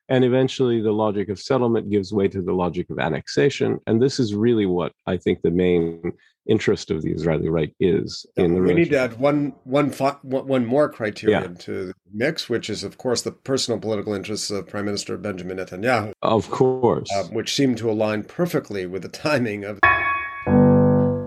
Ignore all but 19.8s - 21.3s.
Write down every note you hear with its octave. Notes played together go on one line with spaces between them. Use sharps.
C#6 G#6 A#6 C#7 D#7
G1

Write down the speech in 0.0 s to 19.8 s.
And eventually, the logic of settlement gives way to the logic of annexation. And this is really what I think the main interest of the Israeli right is in the. We need to add one, one, one more criterion yeah. to the mix, which is, of course, the personal political interests of Prime Minister Benjamin Netanyahu. Of course, uh, which seem to align perfectly with the timing of